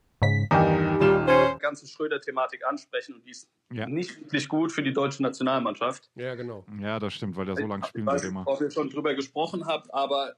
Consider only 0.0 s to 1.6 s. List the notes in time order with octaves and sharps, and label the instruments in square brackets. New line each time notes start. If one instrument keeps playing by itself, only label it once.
[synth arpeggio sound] G#2 C#3 B6
[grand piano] E2 G2 D#3 [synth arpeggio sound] D#4 G4
[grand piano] D#1 F4 E7 [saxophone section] G3
[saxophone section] C#4 C5